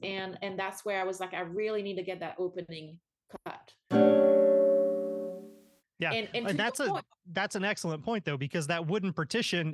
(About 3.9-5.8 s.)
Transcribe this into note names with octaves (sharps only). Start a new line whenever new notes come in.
F#3 A3 C#4 D4 G4 C#5